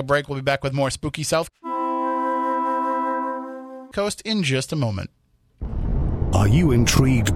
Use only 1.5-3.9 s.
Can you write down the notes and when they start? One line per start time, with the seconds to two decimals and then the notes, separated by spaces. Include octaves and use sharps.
1.65 C4 E4